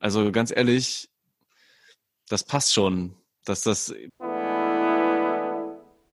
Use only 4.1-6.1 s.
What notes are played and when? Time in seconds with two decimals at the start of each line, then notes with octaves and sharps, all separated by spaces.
4.22 E3 G#3 A3 B3 D4 E4